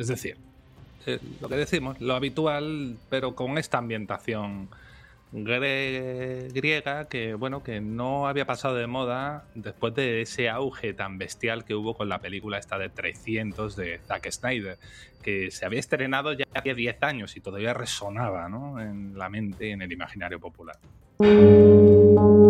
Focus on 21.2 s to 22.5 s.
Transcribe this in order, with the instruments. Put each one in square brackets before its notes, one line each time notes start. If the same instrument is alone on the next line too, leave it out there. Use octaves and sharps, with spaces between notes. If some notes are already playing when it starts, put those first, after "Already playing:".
Already playing: [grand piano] G#3
G2
G#3
G#3
G#3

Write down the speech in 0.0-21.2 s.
Es decir, eh, lo que decimos, lo habitual, pero con esta ambientación griega que bueno que no había pasado de moda después de ese auge tan bestial que hubo con la película esta de 300 de Zack Snyder que se había estrenado ya hace 10 años y todavía resonaba ¿no? en la mente y en el imaginario popular